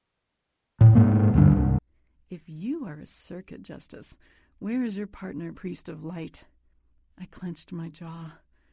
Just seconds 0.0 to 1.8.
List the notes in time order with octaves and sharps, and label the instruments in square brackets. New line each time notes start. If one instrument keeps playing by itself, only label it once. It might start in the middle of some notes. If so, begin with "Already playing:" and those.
[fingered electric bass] A2
G#2 G#3 A#3
D2 G2 D3
C2